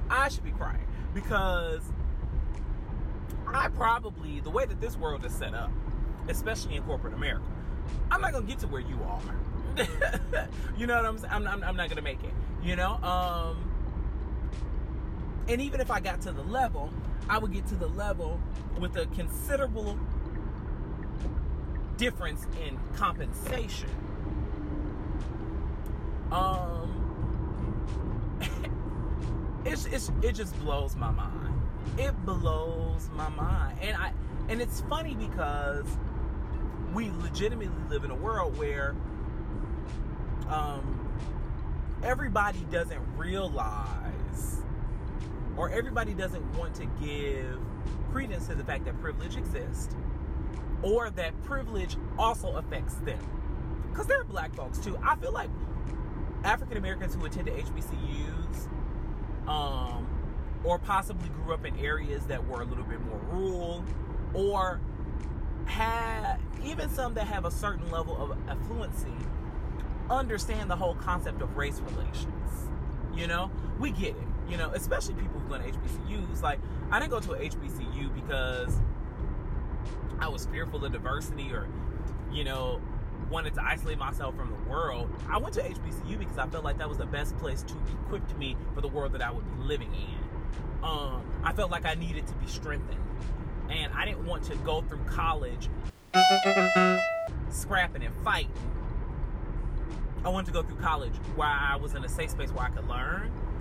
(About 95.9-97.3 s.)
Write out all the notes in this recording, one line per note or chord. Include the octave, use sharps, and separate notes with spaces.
F#3 F#5
G3
G3 E5
G3
F#3
F#3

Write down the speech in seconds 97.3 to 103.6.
scrapping and fighting. I wanted to go through college where I was in a safe space where I could learn,